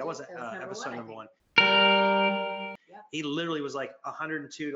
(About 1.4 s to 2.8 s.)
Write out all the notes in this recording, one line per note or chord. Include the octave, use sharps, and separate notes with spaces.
G3 A#4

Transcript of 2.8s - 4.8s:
Yeah. He literally was like 102 to